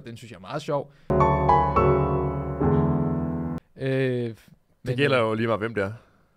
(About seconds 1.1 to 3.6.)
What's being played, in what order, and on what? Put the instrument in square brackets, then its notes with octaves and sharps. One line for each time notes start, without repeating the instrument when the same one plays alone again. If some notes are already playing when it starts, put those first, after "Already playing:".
Already playing: [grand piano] D2 C#3 F#3
A5 C#6
G#5 B5
D2 C#3 F#3 C#6 E6
E2 D3 G#3